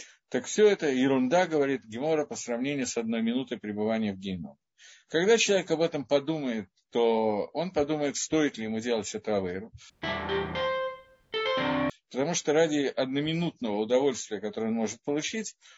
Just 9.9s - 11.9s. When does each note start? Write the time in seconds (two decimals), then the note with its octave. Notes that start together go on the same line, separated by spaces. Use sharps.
10.03 E2 E3 G3 E4
10.29 G4
10.55 C5
11.34 A4
11.46 C5
11.57 E2 D3 C4 D5